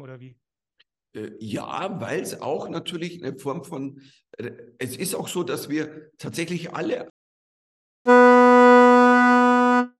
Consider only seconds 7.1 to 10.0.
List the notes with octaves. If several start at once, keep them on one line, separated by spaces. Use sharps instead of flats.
B3 B4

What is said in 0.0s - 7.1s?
oder wie? Äh, ja, weil es auch natürlich eine Form von, äh, es ist auch so, dass wir tatsächlich alle